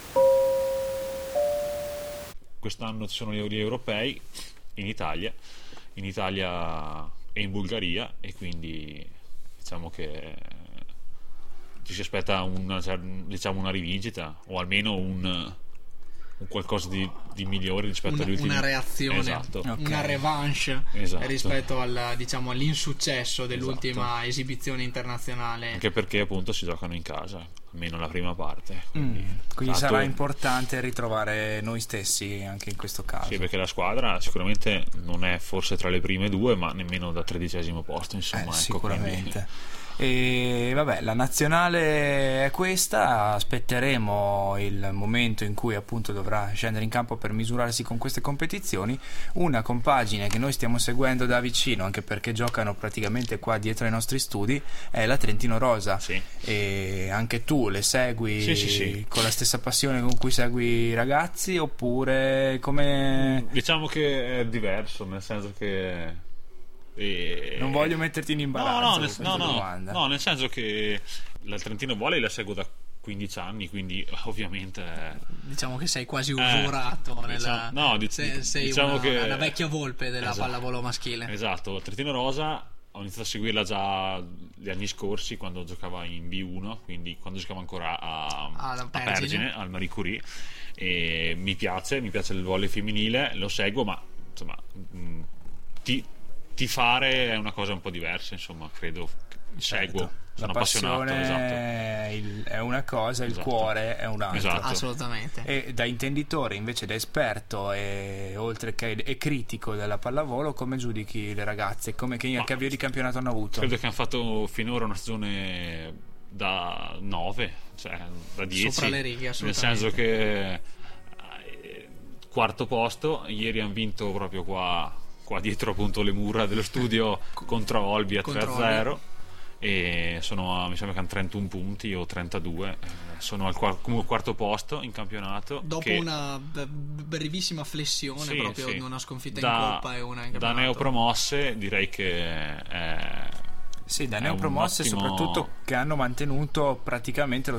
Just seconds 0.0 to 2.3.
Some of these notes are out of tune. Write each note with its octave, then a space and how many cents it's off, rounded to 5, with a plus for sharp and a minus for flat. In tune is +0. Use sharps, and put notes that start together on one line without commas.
C5 +40 B5 -45
D5 -10 F5 +25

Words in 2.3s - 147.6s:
quest'anno ci sono gli europei in Italia, in Italia e in Bulgaria e quindi diciamo che ci si aspetta una, diciamo una rivincita o almeno un, un qualcosa di, di migliore rispetto una, agli ultimi una reazione, Esatto. Ok. una revanche Esatto. rispetto al, diciamo, all'insuccesso dell'ultima esibizione internazionale. Anche perché appunto si giocano in casa, almeno la prima parte. Quindi, Mm, Quindi tanto- sarà importante ritrovare noi stessi anche in questo caso. Sì, perché la squadra sicuramente non è forse tra le prime due, ma nemmeno da tredicesimo posto, insomma. Eh, ecco, sicuramente. E vabbè, la nazionale è questa, aspetteremo il momento in cui appunto dovrà scendere in campo per misurarsi con queste competizioni. Una compagine che noi stiamo seguendo da vicino, anche perché giocano praticamente qua dietro ai nostri studi, è la Trentino Rosa. Sì. E anche tu le segui Sì, sì, sì. con la stessa passione con cui segui i ragazzi oppure come... Diciamo che è diverso, nel senso che. Eh, Non voglio metterti in No, imbarazzo no, con nel, no, no, domanda. no, nel senso che la Trentino Volley la seguo da 15 anni, quindi ovviamente. Diciamo che sei quasi usurato diciamo- nella, no, dic- se- sei diciamo una, che- una vecchia volpe della Esatto. pallavolo maschile. Esatto, Trentino Rosa ho iniziato a seguirla già gli anni scorsi quando giocava in B1, quindi quando giocava ancora a, a Pergine. Pergine, al Marie Curie. E mi piace, mi piace il volley femminile, lo seguo, ma insomma, mh, ti, tifare è una cosa un po' diversa, insomma, credo. che- Seguo, Certo. sono la appassionato, passione esatto. è una cosa, il Esatto. cuore è un'altra. Esatto. Assolutamente. E da intenditore, invece da esperto e oltre che e critico della pallavolo, come giudichi le ragazze? Come che, Ma- avvio di campionato hanno avuto? Credo che hanno fatto finora una stagione da 9, cioè da 10. Sopra le righe, Nel senso che eh, quarto posto, ieri hanno vinto proprio qua, qua dietro appunto le mura dello studio contro Olbia Contro 3-0 e sono a, mi sembra che hanno 31 punti o 32 eh, sono al comunque quarto posto in campionato Dopo che- una b- brevissima flessione, sì, proprio sì. una sconfitta da, in coppa e una in da campionato. neopromosse direi che è, Sì, da neopromosse ottimo- soprattutto che hanno mantenuto praticamente lo